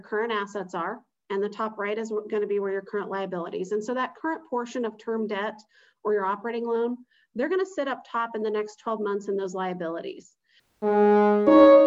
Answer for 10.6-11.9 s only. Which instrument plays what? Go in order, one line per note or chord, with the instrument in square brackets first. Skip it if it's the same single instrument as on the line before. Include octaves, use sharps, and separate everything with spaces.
[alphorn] G#3
[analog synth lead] D#4 [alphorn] C#5